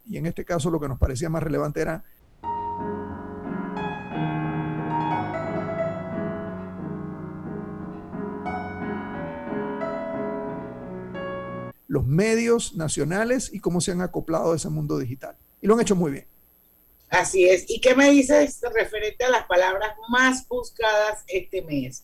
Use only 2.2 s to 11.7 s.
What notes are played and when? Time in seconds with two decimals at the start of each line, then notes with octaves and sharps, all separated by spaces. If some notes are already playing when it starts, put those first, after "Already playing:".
2.43 F#1 A#5
2.77 F#2 C#3 G#3
3.10 F#1
3.44 F#2 C#3 G#3
3.77 E1 G#5
4.11 D#2 D#3
4.44 E1
4.78 D#2 D#3
4.90 A#5
5.00 G#5
5.11 G#1 F#5
5.34 E5
5.44 F#2 E3 G#3
5.56 E5
5.78 G#1 E5
6.12 F#2 E3 G#3
6.46 F#2
6.78 D#3 G#3
7.12 F#2
7.46 D#3 G#3
7.80 F#1
8.12 F#2 C#3 G#3
8.46 F#1 F#5
8.80 F#2 C#3 G#3
9.13 E2
9.47 C#3 G#3
9.80 E2 E5
10.14 C#3 G#3
10.48 B1
10.81 B2 F#3
11.14 B1 C#5
11.48 B2 F#3